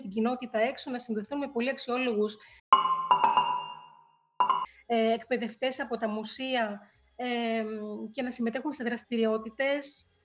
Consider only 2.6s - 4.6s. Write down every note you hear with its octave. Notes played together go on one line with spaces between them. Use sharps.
C6
B5
A#5
B5
B5
C6